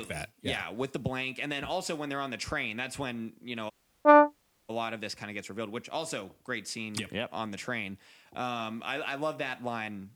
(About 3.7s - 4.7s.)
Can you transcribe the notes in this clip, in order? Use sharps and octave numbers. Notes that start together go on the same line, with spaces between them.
D4